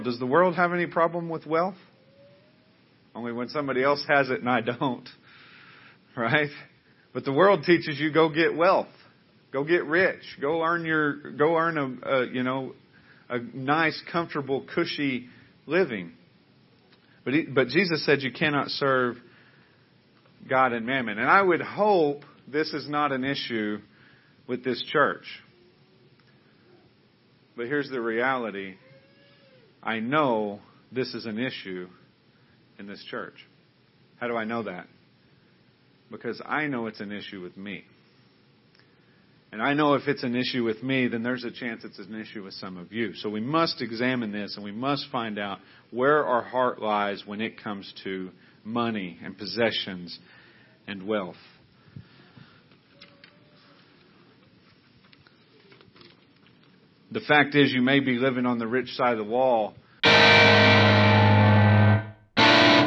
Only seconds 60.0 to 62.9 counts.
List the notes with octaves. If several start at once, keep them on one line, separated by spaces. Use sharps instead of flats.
G#2 A3 D#4 A#4
A#2 A3 D4 E4